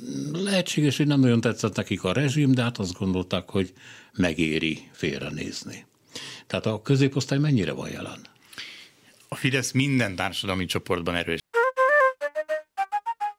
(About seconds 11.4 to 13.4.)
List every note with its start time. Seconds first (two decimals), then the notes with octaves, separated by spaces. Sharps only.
11.54 A#4
11.63 C5
11.77 C5
11.89 D5
12.00 C5
12.21 D5
12.35 D#5
12.49 D#5
12.78 G5
12.92 G#5
13.06 A#5
13.21 G#5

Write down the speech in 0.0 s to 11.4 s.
Lehetséges, hogy nem nagyon tetszett nekik a rezsim, de hát azt gondolták, hogy megéri félrenézni. Tehát a középosztály mennyire van jelen? a Fidesz minden társadalmi csoportban erős.